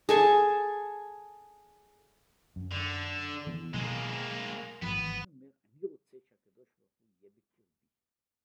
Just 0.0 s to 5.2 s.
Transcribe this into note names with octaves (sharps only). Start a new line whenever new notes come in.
G#4 A4 G#5
F#2
D3
E3 B3
B2 F#3 G#3 A#3
G#1 E3 F3 B3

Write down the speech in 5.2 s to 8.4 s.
אומר אני רוצה שהקדוש ברוך הוא יהיה בקרבי,